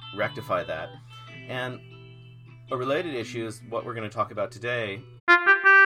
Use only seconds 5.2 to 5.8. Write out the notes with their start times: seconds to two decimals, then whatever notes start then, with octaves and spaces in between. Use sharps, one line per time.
5.28 F4
5.46 G4
5.65 G4